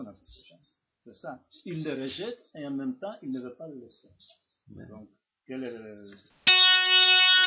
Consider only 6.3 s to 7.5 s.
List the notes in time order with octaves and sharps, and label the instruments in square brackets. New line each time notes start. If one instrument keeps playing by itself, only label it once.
[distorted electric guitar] F#4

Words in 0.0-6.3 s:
à tous ces gens. C'est ça. Il le rejette et en même temps, il ne veut pas le laisser. Ouais. Donc, quelle est le-